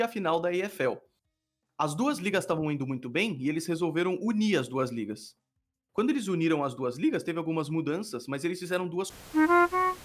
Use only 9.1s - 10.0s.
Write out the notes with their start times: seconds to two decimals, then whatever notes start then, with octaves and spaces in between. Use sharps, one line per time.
9.34 D#4
9.47 F4
9.72 F#4